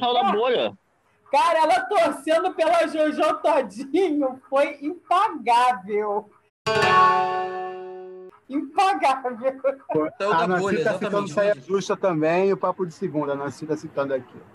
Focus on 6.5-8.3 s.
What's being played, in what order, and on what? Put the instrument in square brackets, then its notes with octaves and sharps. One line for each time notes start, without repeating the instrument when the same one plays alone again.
[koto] A3
G#3
[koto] F#3 [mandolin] F#4 C#5 F#5 A5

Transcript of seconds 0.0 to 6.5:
Saiu da bolha. Cara, ela torcendo pela Jojo Todinho foi impagável.